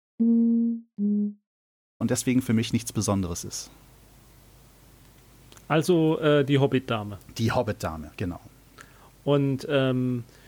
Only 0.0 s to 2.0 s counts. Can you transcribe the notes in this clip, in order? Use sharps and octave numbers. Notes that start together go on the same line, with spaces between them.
A#3
G#3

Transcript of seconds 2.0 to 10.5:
und deswegen für mich nichts Besonderes ist. Also äh, die Hobbit-Dame. Die Hobbit-Dame, genau. Und ähm,